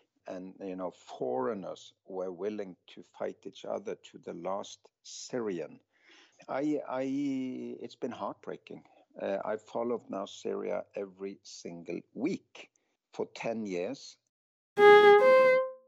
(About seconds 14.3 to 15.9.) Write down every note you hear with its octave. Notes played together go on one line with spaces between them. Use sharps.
G#4
C5